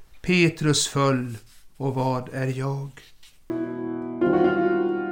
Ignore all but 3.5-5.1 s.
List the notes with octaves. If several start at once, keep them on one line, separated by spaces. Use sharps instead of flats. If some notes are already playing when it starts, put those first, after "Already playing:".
Already playing: B2 E4
D#3 G3 C4 F4
F#4
F4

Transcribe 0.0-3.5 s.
Petrus föll och vad är jag?